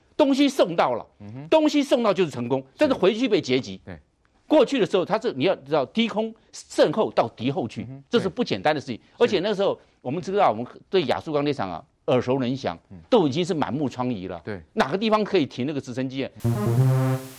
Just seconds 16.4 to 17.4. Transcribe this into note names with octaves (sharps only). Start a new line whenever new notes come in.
A#2
G#3
A#2
C3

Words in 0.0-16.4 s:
东西送到了，东西送到就是成功，但是。回去被截击。对。过去的时候，他是你要知道低空渗透到敌后去，这是不简单的事情。而且那时候我们知道，我们对亚速钢铁厂啊耳熟能详，都已经是满目疮痍了。对，哪个地方可以停那个直升机？